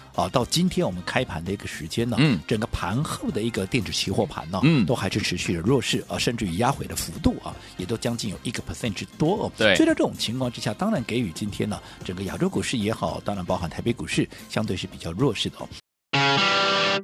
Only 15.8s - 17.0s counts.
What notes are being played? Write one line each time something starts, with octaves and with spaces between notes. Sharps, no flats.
C#3
E3 G3